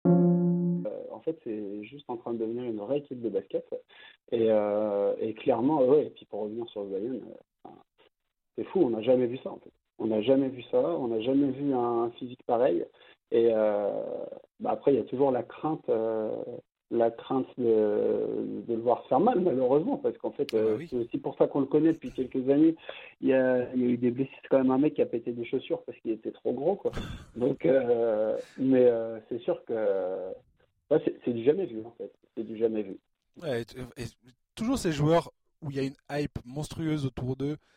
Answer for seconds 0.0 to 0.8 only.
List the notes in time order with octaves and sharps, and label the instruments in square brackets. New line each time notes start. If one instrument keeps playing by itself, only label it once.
[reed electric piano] F3 C#4